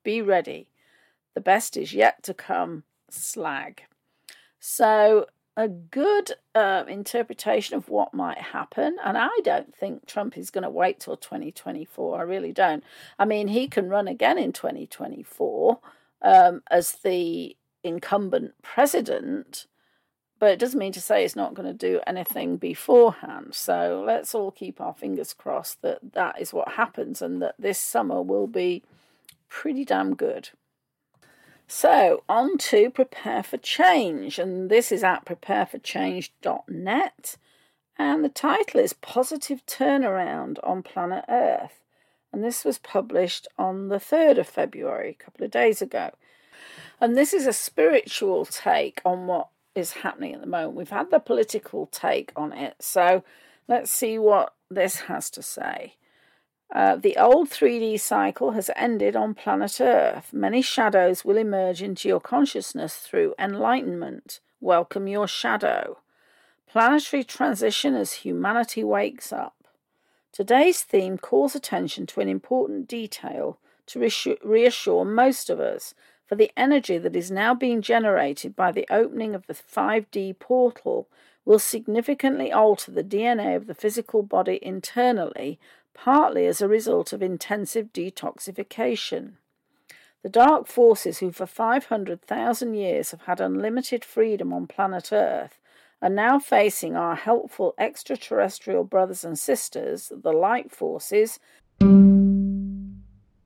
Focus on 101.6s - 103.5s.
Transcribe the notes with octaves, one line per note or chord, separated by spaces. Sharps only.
G#1 G3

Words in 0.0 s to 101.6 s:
Be ready. The best is yet to come, slag. So, a good uh, interpretation of what might happen. And I don't think Trump is going to wait till 2024. I really don't. I mean, he can run again in 2024 um, as the incumbent president, but it doesn't mean to say it's not going to do anything beforehand. So let's all keep our fingers crossed that that is what happens and that this summer will be pretty damn good. So, on to Prepare for Change, and this is at prepareforchange.net. And the title is Positive Turnaround on Planet Earth. And this was published on the 3rd of February, a couple of days ago. And this is a spiritual take on what is happening at the moment. We've had the political take on it, so let's see what this has to say. Uh, the old 3D cycle has ended on planet Earth. Many shadows will emerge into your consciousness through enlightenment. Welcome your shadow. Planetary transition as humanity wakes up. Today's theme calls attention to an important detail to reassure most of us for the energy that is now being generated by the opening of the 5D portal will significantly alter the DNA of the physical body internally, partly as a result of intensive detoxification. The dark forces who for 500,000 years have had unlimited freedom on planet Earth are now facing our helpful extraterrestrial brothers and sisters, the light forces,